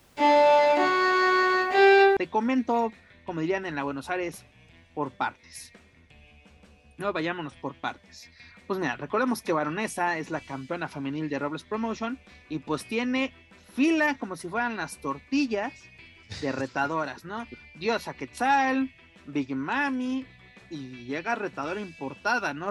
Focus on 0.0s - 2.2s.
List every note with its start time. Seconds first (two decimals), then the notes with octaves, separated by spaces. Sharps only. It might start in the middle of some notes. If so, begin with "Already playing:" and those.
0.19 D4
0.79 F#4
1.72 G4